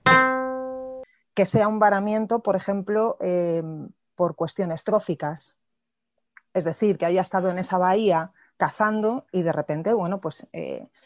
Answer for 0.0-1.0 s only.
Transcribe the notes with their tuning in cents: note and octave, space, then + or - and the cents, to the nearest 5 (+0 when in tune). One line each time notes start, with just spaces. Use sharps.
C4 -10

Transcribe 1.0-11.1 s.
que sea un varamiento, por ejemplo, por cuestiones tróficas. Es decir, que haya estado en esa bahía cazando y de repente, bueno, pues eh,